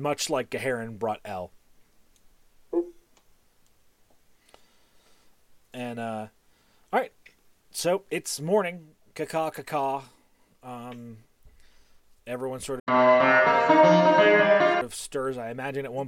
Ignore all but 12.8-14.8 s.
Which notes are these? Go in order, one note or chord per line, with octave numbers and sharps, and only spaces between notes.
B2
C3
A#3
D#4
F3
D#4
G#3
G3
F4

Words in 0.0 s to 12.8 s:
much like Gaharin brought L. And, uh, all right. So it's morning. Caca, caca. Um, everyone sort